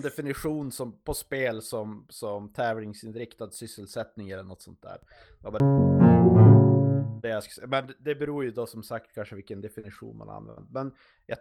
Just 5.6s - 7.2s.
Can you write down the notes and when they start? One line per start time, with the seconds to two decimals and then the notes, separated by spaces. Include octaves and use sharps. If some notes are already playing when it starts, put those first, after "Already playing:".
Already playing: C#3
5.77 F#1
6.00 F2 A#2
6.23 F#3
6.35 A2
6.46 C#3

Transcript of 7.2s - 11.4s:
det jag skulle säga. Men det beror ju då som sagt kanske vilken definition man använder. Men jag